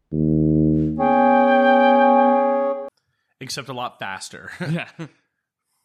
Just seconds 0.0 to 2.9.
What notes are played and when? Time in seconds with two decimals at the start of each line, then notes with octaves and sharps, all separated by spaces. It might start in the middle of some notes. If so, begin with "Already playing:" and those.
0.12 D#2
0.99 B3 C#4 G#4 C#5 G5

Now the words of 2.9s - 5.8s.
Except a lot faster. Yeah,